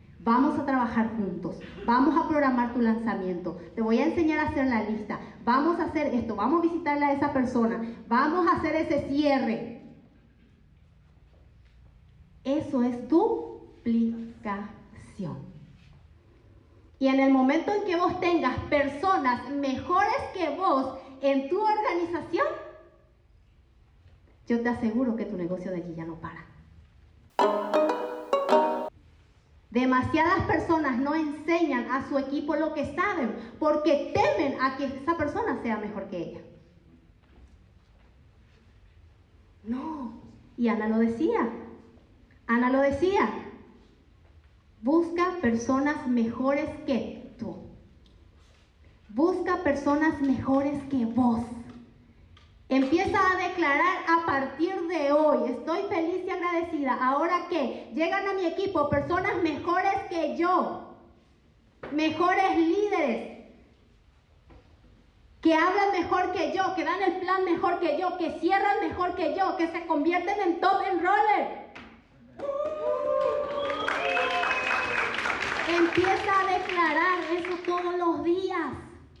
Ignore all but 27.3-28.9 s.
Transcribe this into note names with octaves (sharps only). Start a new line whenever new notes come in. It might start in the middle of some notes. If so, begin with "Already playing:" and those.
G#3 D4 B5
D#4 D#5
B4
C#5
G3 B3 D#4